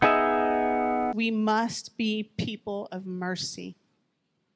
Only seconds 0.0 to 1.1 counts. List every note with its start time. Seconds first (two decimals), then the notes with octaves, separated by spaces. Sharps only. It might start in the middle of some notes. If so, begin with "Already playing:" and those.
0.02 B3 D#4 G#4 D#5 E5